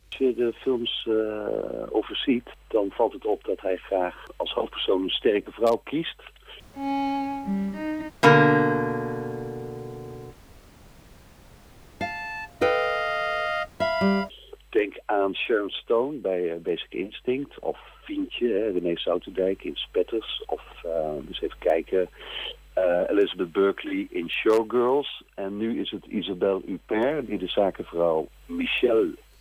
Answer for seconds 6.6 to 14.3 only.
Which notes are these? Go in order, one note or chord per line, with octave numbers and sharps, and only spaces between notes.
C#4
G3
D#4
B2 D3 A#3
F5 A5
A4 B4 D#5 F5 G5
E5 F5 B5
G3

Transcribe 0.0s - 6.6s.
De films uh, overziet, dan valt het op dat hij graag als hoofdpersoon een sterke vrouw kiest.